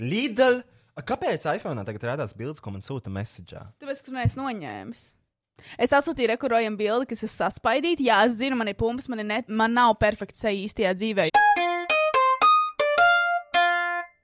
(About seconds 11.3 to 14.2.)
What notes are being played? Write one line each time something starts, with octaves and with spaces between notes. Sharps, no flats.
G#5
F4
D#5
C5
D#6
D5
F5
F4